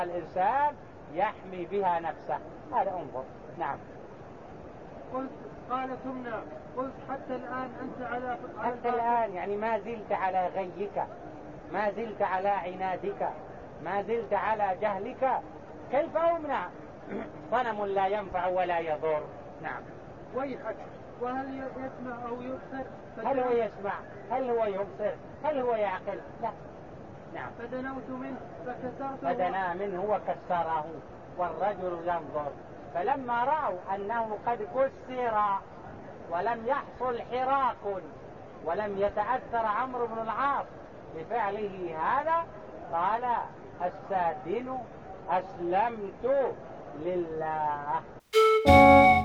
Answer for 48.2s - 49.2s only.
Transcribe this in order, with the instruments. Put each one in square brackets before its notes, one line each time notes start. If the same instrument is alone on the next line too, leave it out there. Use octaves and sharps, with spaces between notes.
[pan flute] A4
[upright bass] F1 E2 [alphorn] C#4 [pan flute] F#5